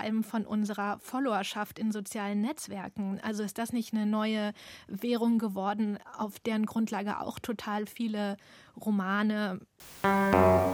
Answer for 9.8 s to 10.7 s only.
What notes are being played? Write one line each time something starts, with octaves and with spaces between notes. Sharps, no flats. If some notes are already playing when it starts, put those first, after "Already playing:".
G3
F#2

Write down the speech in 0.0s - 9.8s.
allem von unserer Followerschaft in sozialen Netzwerken. Also ist das nicht eine neue Währung geworden, auf deren Grundlage auch total viele Romane,